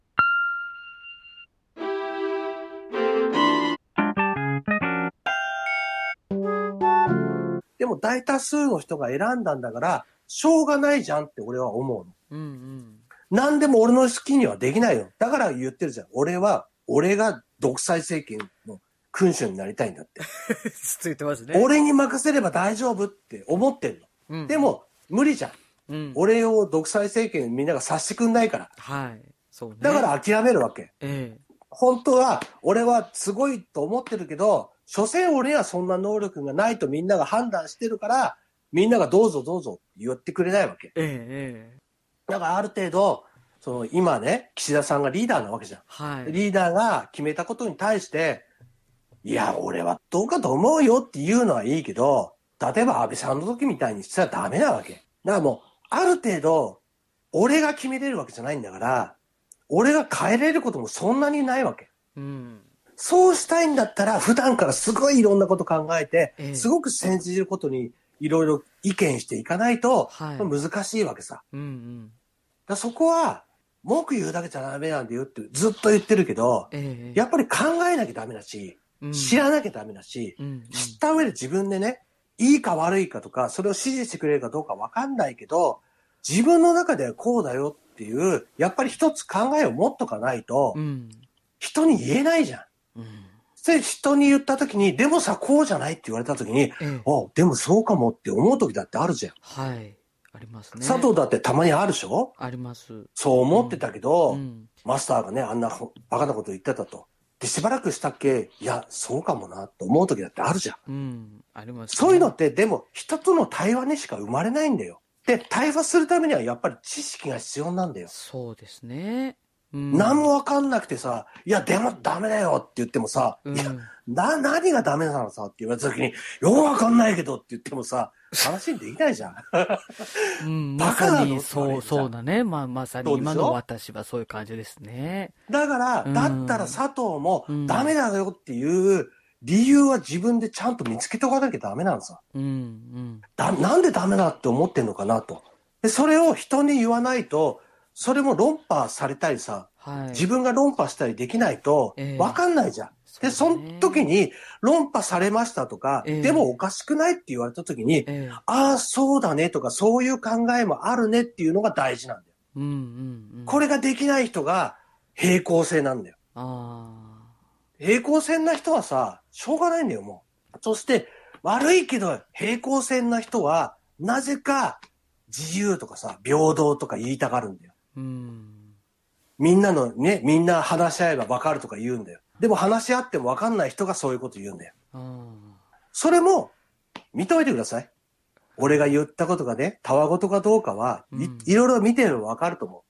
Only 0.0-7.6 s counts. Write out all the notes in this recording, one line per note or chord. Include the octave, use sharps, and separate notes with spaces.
F6
E4 G4
A#3 C4 G4 A4
E3 F3 D4 F#4 B5 C6
F#3 G#3 D4 F4
G3 G4 A5
C#3 G#4 G#5
G#3 D#5
F3 C#4 D4 F#4 A#4
E5 F5 G5 F6 G6 F7
C#7
G3
G#4
F#4 A5
C#3 F3 A3 F4